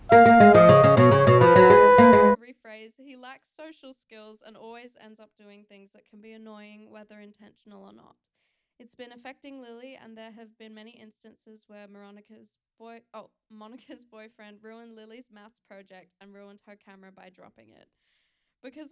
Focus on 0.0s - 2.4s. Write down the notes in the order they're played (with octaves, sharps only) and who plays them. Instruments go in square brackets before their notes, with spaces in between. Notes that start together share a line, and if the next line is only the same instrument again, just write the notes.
[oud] A#3 [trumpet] F5
[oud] A#3
G#3
[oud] F3 [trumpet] D#5
[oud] C#3
C#3
[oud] B2 [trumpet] C#5
[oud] C#3
B2
[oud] F3 [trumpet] B4
[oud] F#3
G#3
A#3
G#3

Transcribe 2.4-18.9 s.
rephrase, he lacks social skills and always ends up doing things that can be annoying, whether intentional or not. It's been affecting Lily, and there have been many instances where Monica's boy, oh, Monica's boyfriend ruined Lily's maths project and ruined her camera by dropping it. Because